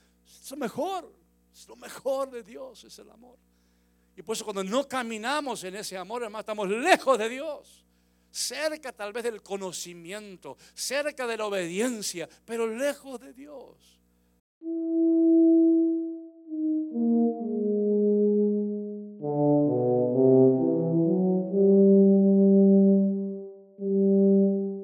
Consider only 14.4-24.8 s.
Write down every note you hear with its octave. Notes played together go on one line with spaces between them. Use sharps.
E4
D#4
A#3
G#3
D3
B2
C3
E3
F#3
G3
G3